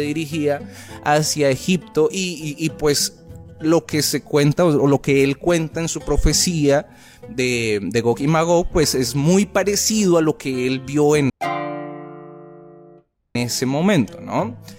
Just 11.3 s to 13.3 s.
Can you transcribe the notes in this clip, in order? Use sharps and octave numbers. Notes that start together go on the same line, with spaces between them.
D3 F3 F5 G5